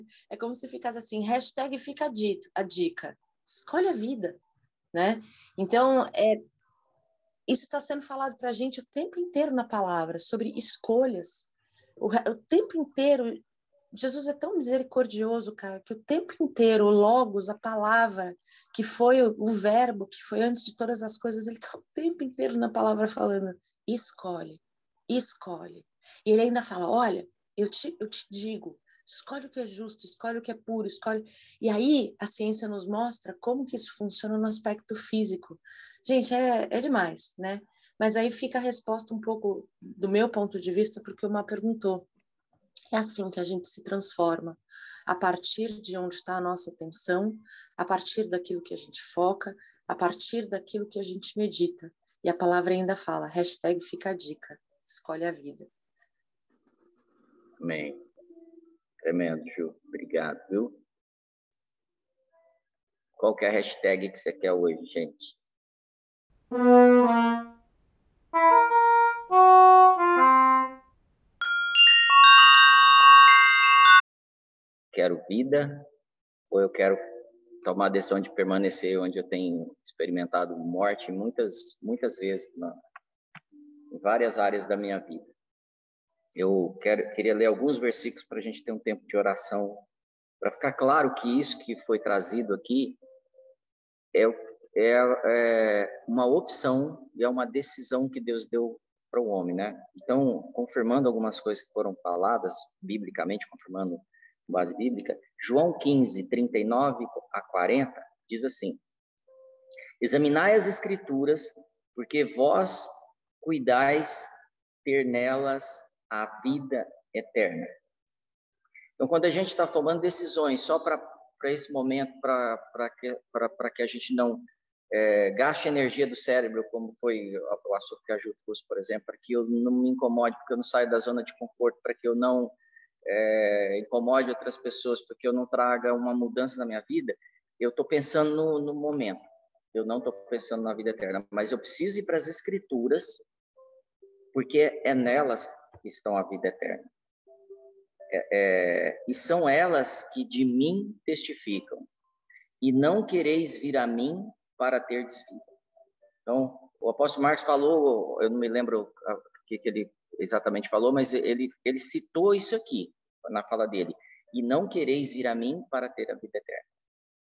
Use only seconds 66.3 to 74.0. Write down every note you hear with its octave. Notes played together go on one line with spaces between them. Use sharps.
B3
A#3
E4
A#4
A#4
F#4
F4
C4
F6
F7
A#6
C#6
G6
D#6
G6
C#6
C7
E7
F#6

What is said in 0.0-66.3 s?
é como se ficasse assim, hashtag fica a dica. Escolhe a vida, né? Então, é, isso está sendo falado para a gente o tempo inteiro na palavra, sobre escolhas. O, o, tempo inteiro, Jesus é tão misericordioso, cara, que o tempo inteiro, o Logos, a palavra, que foi o, o verbo, que foi antes de todas as coisas, ele está o tempo inteiro na palavra falando: escolhe, escolhe. E ele ainda fala: olha, eu te, eu te digo, escolhe o que é justo, escolhe o que é puro, escolhe. E aí a ciência nos mostra como que isso funciona no aspecto físico. Gente, é, é demais, né? Mas aí fica a resposta um pouco do meu ponto de vista, porque uma perguntou. É assim que a gente se transforma, a partir de onde está a nossa atenção, a partir daquilo que a gente foca, a partir daquilo que a gente medita. E a palavra ainda fala, hashtag fica a dica, escolhe a vida. Amém. Tremendo, Ju. Obrigado, viu? Qual que é a hashtag que você quer hoje, gente?